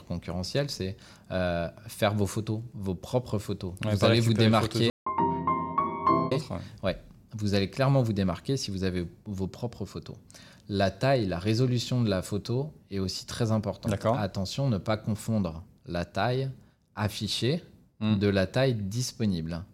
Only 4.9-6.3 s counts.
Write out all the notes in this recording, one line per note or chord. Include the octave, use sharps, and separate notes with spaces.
C6
F2 C3 E3 G3 A#5
C6
C#6
C3 E3 G3 C6